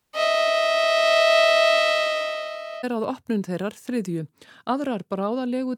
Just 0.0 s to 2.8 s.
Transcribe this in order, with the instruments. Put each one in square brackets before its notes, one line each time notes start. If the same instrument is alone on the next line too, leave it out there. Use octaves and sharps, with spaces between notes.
[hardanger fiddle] D#5 E5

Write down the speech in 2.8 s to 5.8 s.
er að opnun þeirrar þriðju. Aðrar bráðalegu